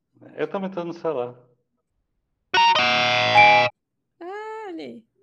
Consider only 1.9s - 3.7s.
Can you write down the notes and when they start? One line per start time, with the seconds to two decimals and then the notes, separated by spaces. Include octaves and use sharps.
2.54 F#4 A#5
2.76 D#5 F#5
3.35 G#5 D7